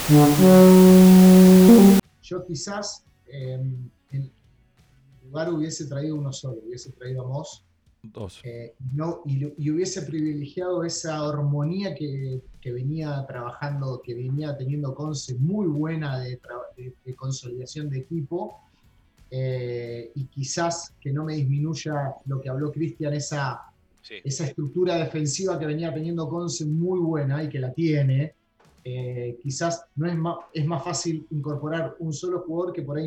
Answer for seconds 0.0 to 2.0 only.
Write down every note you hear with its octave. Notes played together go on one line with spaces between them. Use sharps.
D3
F#3
A#3
G3